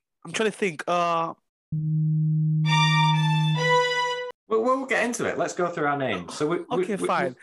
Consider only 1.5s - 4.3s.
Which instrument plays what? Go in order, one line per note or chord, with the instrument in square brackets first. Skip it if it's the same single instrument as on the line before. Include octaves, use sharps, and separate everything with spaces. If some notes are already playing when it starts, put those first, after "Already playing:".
[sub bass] D#3
[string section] A#5 D6
A5
B4 B5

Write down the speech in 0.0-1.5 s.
I'm trying to think. Uh,